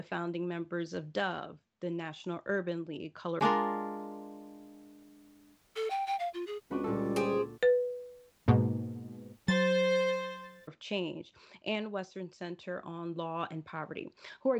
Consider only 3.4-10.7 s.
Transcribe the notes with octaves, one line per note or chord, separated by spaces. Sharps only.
G#3 D4 F4 A#4
A4
G5
G5
F5
F4
G#4
C#2 C4 D4 F#4 B4
A#2 D3 G3 A4
G4 G#4 C5
B4
G#2 B2 A#3
F#3 C5 A6